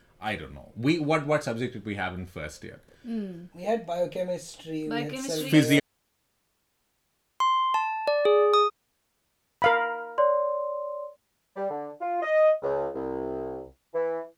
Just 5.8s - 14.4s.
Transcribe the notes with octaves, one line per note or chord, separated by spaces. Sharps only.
C6
A5
D5
G#4
D#6
A#4 F5 B5
C#5 D5 C6
G3
D3
F4
D#5
C#2
C2
E3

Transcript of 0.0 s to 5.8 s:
i don't know we what what subject did we have in first year hmm. We had biochemistry, we had Physiology.